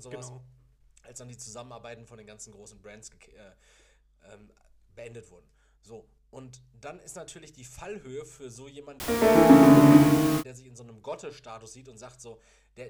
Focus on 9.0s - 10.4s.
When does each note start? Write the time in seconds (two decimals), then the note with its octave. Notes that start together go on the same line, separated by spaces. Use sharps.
9.08 A#3
9.22 A3
9.35 E3
9.50 C#3
9.63 D3
9.77 D3
9.92 D#3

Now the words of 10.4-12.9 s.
der sich in so einem Gottestatus sieht und sagt so, der,